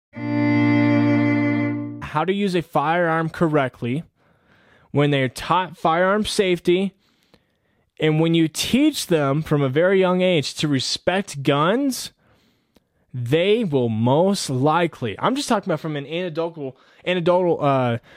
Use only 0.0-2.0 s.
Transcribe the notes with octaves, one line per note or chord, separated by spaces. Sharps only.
A#2 D4